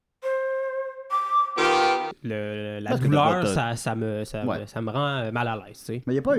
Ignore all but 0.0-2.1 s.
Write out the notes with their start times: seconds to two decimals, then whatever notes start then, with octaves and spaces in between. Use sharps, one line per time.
0.23 C5
1.11 D6
1.57 D#3 B3 F4 G4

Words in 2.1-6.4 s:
le, la Parce douleur ça, ça me ça, Ouais. me ça me rend euh, mal à l'aise tu sais Mais il n'y a pas